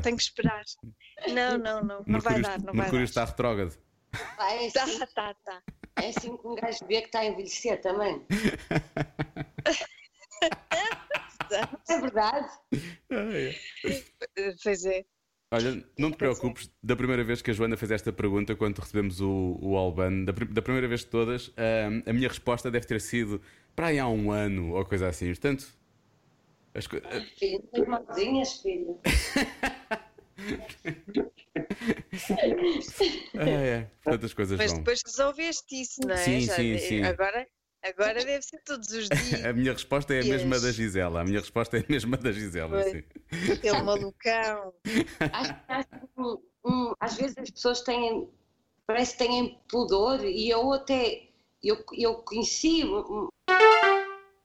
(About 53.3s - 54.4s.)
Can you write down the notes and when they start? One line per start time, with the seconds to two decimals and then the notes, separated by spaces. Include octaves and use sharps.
53.48 F#4
53.60 A4
53.71 F5
53.83 G4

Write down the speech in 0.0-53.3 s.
Tenho que esperar. Não, não, não. Não vai dar, não vai dar. está retrógrado. Pá, é, Tá, assim, tá, tá. é assim que um gajo vê que está a envelhecer também. É verdade. Pois é. Olha, não te preocupes, da primeira vez que a Joana fez esta pergunta, quando recebemos o, o Albano, da, da primeira vez de todas, ahm, a minha resposta deve ter sido para aí há um ano ou coisa assim. Portanto, as co- ah, Filho, tens mãozinhas, filho. ah, é, portanto as coisas Mas vão. depois resolveste isso, não é? Sim, Já- sim, sim. Agora, agora deve ser todos os dias. A minha resposta é a mesma da Gisela. A minha resposta é a mesma da Gisela. Sim. Aquele malucão. Acho, acho que às vezes as pessoas têm, parece que têm pudor e eu até, eu, eu conheci,